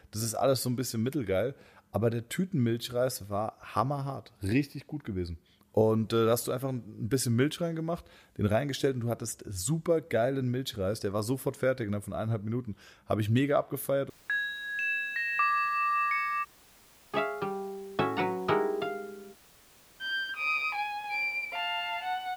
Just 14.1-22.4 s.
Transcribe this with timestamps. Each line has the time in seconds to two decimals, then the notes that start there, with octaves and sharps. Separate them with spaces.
14.30 G#6
14.79 E7
15.16 A#6
15.39 D6
16.11 C#7
17.14 G#4 C#5 E5 F5
17.42 G3
17.99 A2 C#4 F#4 E5 G#5
18.17 F#3 B4 F#5 A#5
18.48 G3 G#3 D#4 E4 A#4 F#5
18.82 F5
20.01 G6
20.36 D#6 D7
20.75 G#5
21.10 D7
21.53 F5 A5
22.04 F#5